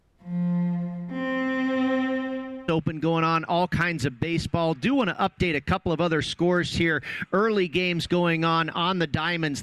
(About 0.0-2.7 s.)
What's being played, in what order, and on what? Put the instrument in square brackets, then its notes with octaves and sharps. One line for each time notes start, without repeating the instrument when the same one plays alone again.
[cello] F3
C4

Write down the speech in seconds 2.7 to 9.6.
Open going on, all kinds of baseball. Do want to update a couple of other scores here. Early games going on on the Diamonds.